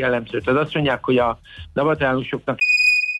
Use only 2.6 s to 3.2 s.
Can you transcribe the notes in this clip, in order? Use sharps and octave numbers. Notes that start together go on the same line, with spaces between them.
D#7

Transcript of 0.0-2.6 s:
jellemző. Tehát azt mondják, hogy a navatálusoknak